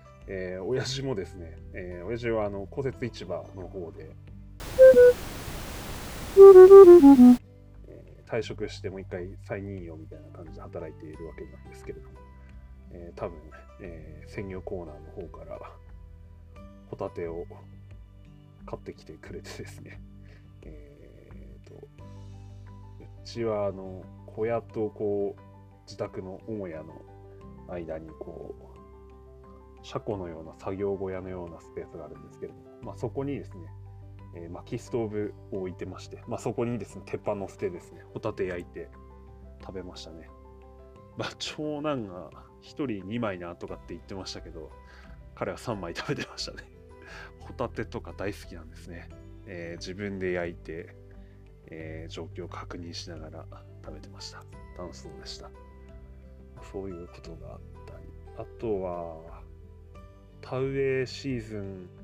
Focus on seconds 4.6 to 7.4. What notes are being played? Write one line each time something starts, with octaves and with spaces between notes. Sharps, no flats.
C5
B4
G4
F#4
G4
F4
C#4
B3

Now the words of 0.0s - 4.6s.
えー、親父もですね、えー、親父はあの公設市場の方で、